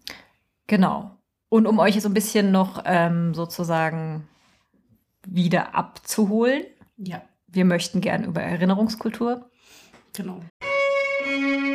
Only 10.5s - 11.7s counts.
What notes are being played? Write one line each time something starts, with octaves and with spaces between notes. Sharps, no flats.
C#5
C#4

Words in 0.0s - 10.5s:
Genau. Und um euch so ein bisschen noch ähm, sozusagen wieder abzuholen. Ja. Wir möchten gern über Erinnerungskultur Genau.